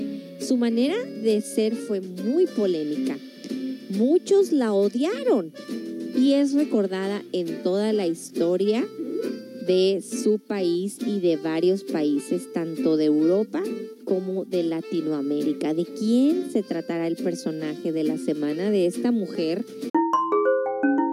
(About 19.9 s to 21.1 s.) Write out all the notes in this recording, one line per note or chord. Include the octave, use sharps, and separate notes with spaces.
E4
C6
G#4
C5
G5
C#4
E4